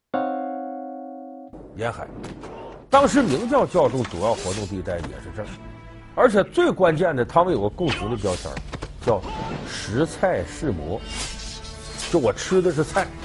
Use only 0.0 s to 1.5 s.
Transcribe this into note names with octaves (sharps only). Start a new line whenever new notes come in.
C4 D#4 C#5 F5 F#5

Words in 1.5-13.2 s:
沿海。当时明教教众主要活动地带也是这儿，而且最关键的，他们有个共同的标签。叫食菜是魔，就我吃的是菜，